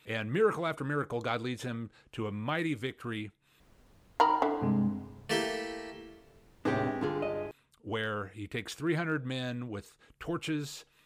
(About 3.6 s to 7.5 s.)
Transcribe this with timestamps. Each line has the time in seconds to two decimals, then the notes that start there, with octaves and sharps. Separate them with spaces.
4.20 D#3 A#4 B5
4.42 D3 E4
4.61 G2 C3 G#3
5.30 A3 A#3 E4 G4
6.65 D#2 A2 C3 G#3 D4 G4 B4
7.01 G2 D3 F4 G#4
7.22 D#5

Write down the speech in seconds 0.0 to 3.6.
And miracle after miracle, God leads him to a mighty victory